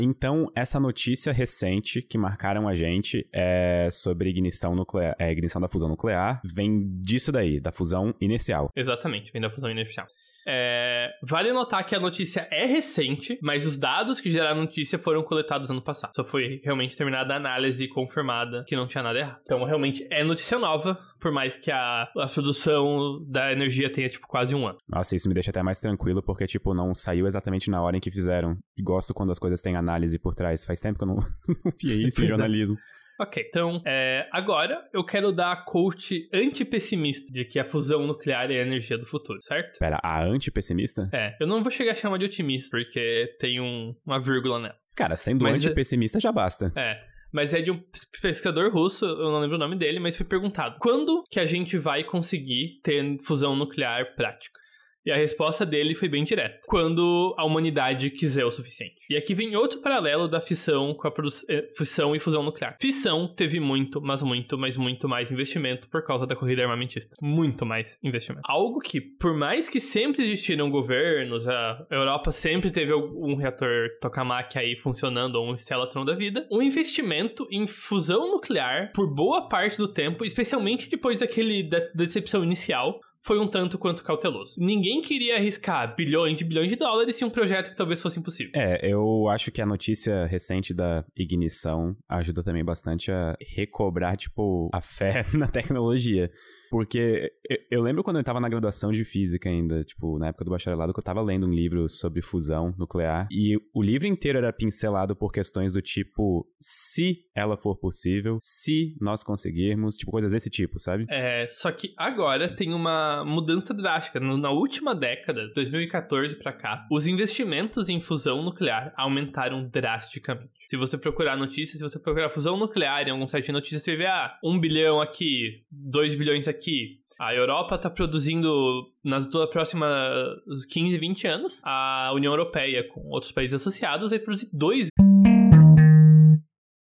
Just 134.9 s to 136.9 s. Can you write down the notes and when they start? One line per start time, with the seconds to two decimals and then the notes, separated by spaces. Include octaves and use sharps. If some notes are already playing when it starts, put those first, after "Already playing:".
134.99 G3
135.25 A#3
135.52 D#3
135.77 D#3